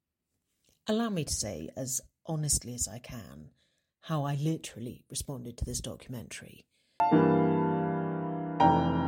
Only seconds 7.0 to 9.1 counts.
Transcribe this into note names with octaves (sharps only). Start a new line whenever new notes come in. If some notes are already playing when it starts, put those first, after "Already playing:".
Already playing: F5 A5
G2 E3 G3 A#3
F1 F2 E3 G5 A#5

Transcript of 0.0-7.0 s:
Allow me to say, as honestly as I can, how I literally responded to this documentary.